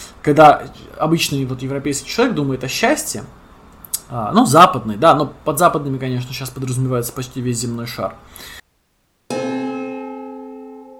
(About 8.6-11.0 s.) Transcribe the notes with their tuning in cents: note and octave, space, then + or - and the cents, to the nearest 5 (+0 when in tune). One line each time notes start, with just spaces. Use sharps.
C4 +0 A4 -40 G#5 +0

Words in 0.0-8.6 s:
когда обычный вот европейский человек думает о счастье, ну, западный, да, но под западными, конечно, сейчас подразумевается почти весь земной шар,